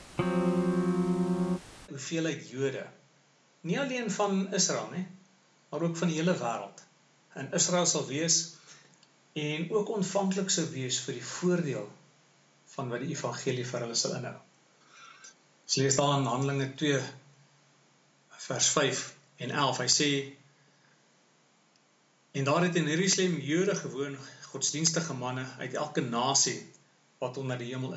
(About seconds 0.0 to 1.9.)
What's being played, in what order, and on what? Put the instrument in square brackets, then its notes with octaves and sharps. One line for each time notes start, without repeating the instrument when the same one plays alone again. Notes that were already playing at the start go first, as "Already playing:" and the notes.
[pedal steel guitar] F3 F#3 C4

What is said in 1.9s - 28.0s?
hoeveelheid Jode nie alleen van Israel nie, maar ook van die hele wêreld in Israel sal wees en ook ontvanklik sou wees vir die voordeel van wat die evangelie vir hulle sal inhou. Ons lees daar in Handelinge 2 vers 5 en 11. Hy sê en daar het in Jerusalem Jode gewoon, godsdienstige manne uit elke nasie wat onder die hemel